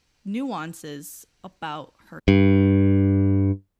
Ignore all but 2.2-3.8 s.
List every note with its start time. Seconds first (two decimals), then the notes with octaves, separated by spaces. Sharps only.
2.28 G2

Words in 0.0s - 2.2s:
nuances about her